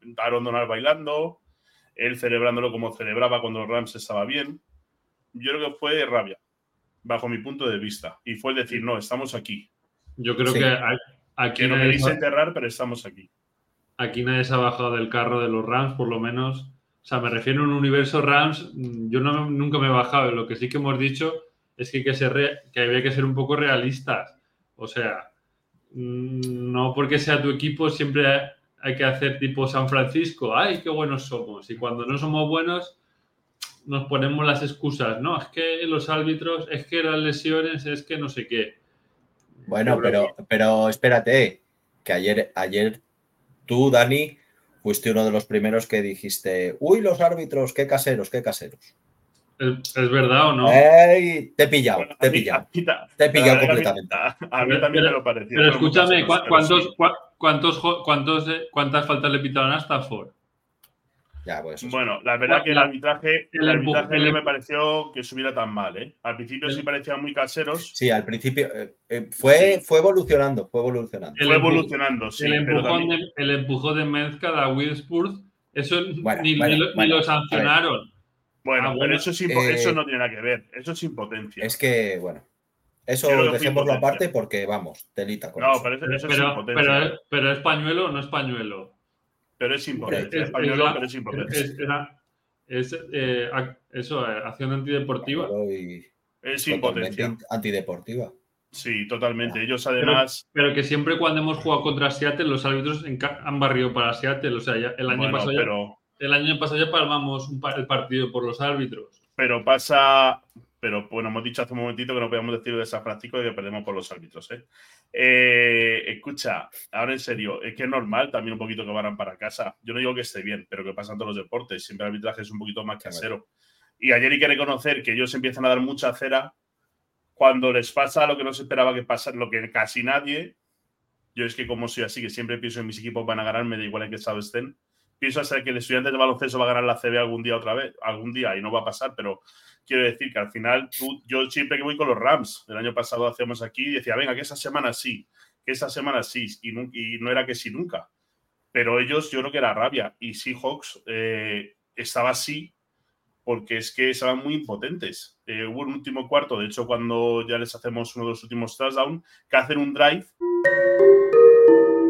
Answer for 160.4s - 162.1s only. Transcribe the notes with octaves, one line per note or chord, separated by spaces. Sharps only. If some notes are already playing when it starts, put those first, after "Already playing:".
Already playing: F4
C#5 A#6
G4
A#4
E4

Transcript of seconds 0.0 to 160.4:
Aaron Donald bailando, él celebrándolo como celebraba cuando Rams estaba bien. Yo creo que fue rabia, bajo mi punto de vista. Y fue el decir, no, estamos aquí. Yo creo que aquí. Que no queréis enterrar, pero estamos aquí. Aquí nadie se ha bajado del carro de los Rams, por lo menos. O sea, me refiero a un universo Rams. Yo no, nunca me he bajado. Lo que sí que hemos dicho es que, hay que, ser que había que ser un poco realistas. O sea, mm, no porque sea tu equipo siempre hay que hacer tipo San Francisco, ay, qué buenos somos. Y cuando no somos buenos, nos ponemos las excusas, no, es que los árbitros, es que las lesiones, es que no sé qué. Bueno, pero, pero espérate, que ayer, ayer tú, Dani, fuiste uno de los primeros que dijiste, uy, los árbitros, qué caseros, qué caseros. ¿Es, verdad o no? te he pillado, te he pillado. te he pillado completamente. A mí, también me lo pareció. Pero escúchame, ¿cuántos, ¿cuántos, cuántos, ¿cuántas faltas le pitaron a Stafford? Ya, pues bueno, la verdad que el arbitraje, el, arbitraje no me pareció que subiera tan mal. ¿eh? Al principio sí parecían muy caseros. Sí, al principio eh, eh, fue, fue evolucionando, fue evolucionando. Fue evolucionando, sí. El empujón, de, el empujón de a Will eso ni, lo, sancionaron. Bueno, ah, pero eso, eso no tiene nada que ver. Eso es impotencia. Es que, bueno. Eso dejémoslo aparte porque, vamos, telita con no, eso. Pero, eso es impotencia. Pero, es pañuelo o no es pañuelo. Pero es impotencia. Es, pero es. Es, eh, eso, eh, acción antideportiva. es impotencia. Antideportiva. Sí, totalmente. Ellos además. Pero, que siempre cuando hemos jugado contra Seattle, los árbitros han barrido para Seattle. O sea, el año pasado. Pero, el año pasado ya palmamos el partido por los árbitros. Pero pasa, pero bueno, hemos dicho hace un momentito que no podemos decir de esa práctica y que perdemos por los árbitros. ¿eh? ¿eh? escucha, ahora en serio, es que es normal también un poquito que varan para casa. Yo no digo que esté bien, pero que pasan todos los deportes. Siempre el arbitraje es un poquito más casero. Y ayer hay que reconocer que ellos empiezan a dar mucha cera cuando les pasa lo que no se esperaba que pasara, lo que casi nadie. Yo es que como soy así, que siempre pienso en mis equipos van a ganar, me da igual en qué estado estén pienso ser que el estudiante de baloncesto va a ganar la CB algún día otra vez, algún día, y no va a pasar, pero quiero decir que al final tú, yo siempre que voy con los Rams, el año pasado hacíamos aquí y decía, venga, que esa semana sí, que esa semana sí, y no, y no era que sí nunca. Pero ellos, yo creo que era rabia, y Seahawks eh, estaba así porque es que estaban muy impotentes. Eh, hubo un último cuarto, de hecho, cuando ya les hacemos uno de los últimos touchdowns, que hacen un drive